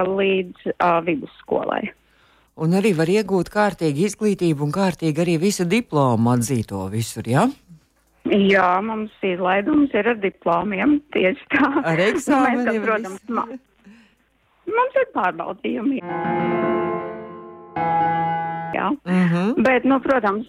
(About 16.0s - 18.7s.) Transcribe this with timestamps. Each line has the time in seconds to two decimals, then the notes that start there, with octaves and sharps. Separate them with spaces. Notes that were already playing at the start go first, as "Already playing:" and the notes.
Already playing: F3
16.09 E3
16.25 F3
16.40 F3
16.51 A3
16.63 F3
17.76 E3
18.01 E3